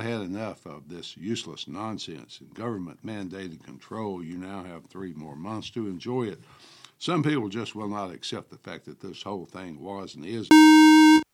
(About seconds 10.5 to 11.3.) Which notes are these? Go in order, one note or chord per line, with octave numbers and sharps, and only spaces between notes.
D#4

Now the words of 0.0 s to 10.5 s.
had enough of this useless nonsense and government mandated control, you now have three more months to enjoy it. Some people just will not accept the fact that this whole thing was and is